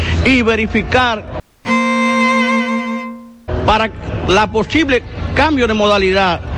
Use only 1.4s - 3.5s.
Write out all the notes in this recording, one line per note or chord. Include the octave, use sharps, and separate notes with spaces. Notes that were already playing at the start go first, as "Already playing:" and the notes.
A#3 C5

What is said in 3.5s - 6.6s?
para la posible cambio de modalidad